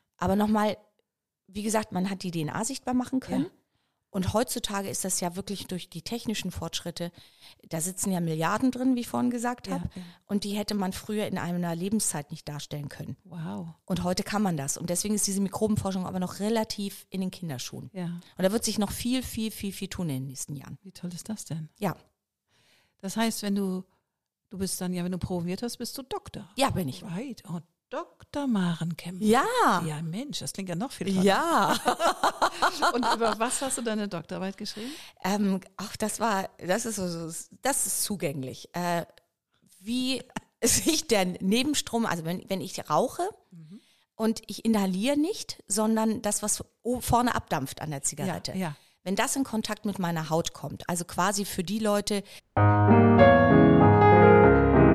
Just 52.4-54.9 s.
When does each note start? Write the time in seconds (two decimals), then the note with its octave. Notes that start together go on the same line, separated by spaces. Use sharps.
52.57 G#2
52.88 G3 A#3
53.18 E2 C#5 F5
53.49 C#3 E3 G#3
53.80 G#2 G#4
54.01 G#4
54.12 F3 G#3
54.22 A#4
54.43 C#2
54.73 C3 E3 G#3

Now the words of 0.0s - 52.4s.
Aber nochmal, wie gesagt, man hat die DNA sichtbar machen können. Ja. Und heutzutage ist das ja wirklich durch die technischen Fortschritte, da sitzen ja Milliarden drin, wie ich vorhin gesagt Ja, habe. ja. Und die hätte man früher in einer Lebenszeit nicht darstellen können. Wow. Und heute kann man das. Und deswegen ist diese Mikrobenforschung aber noch relativ in den Kinderschuhen. Ja. Und da wird sich noch viel, viel, viel, viel tun in den nächsten Jahren. Wie toll ist das denn? Ja, Das heißt, wenn du Du bist dann ja, wenn du promoviert hast, bist du Doktor. Ja, bin ich. Right. Oh, Dr. Maren Kemper. Ja. Ja, Mensch, das klingt ja noch viel toller. Ja. Und über was hast du deine Doktorarbeit geschrieben? Ähm, ach, das war, das ist so, das ist zugänglich. Äh, wie sich der Nebenstrom, also wenn, wenn ich rauche und ich inhaliere nicht, sondern das, was vorne abdampft an der Zigarette. Ja, ja. Wenn das in Kontakt mit meiner Haut kommt, also quasi für die Leute,